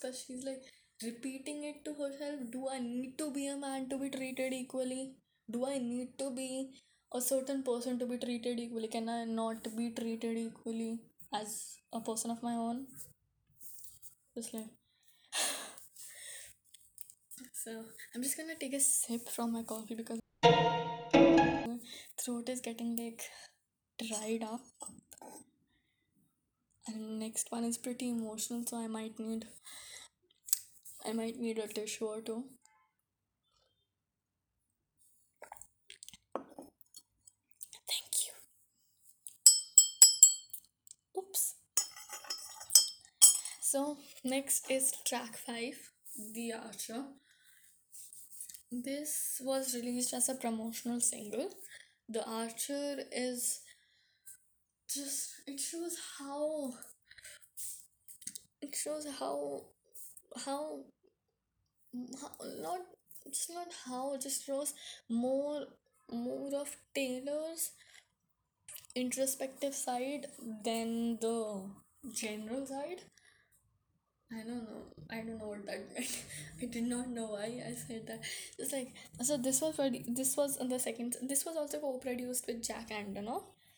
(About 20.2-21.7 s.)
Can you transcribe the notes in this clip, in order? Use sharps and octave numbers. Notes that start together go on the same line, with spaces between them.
A#4 B4 F5 A#5
B3 C#4 E4
G#5